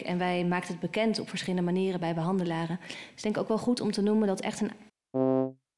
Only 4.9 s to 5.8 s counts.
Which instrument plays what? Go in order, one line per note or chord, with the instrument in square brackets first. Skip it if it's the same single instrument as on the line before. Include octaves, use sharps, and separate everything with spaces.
[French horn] C3